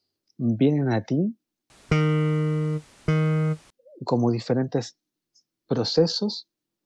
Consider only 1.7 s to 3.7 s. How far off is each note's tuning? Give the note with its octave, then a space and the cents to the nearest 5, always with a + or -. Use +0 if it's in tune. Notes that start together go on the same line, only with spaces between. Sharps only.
D#3 -25
D#3 +5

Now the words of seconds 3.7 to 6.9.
como diferentes procesos